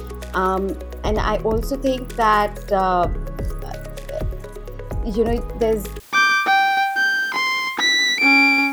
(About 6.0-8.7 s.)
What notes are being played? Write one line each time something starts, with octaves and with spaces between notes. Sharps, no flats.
D6 G6
G5
G6
C6
B6
C#4 D7